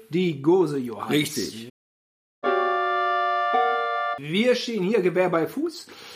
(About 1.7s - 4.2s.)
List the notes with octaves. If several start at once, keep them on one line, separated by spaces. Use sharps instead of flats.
F#4 G4 C#5 D5 F5
A#4 F#5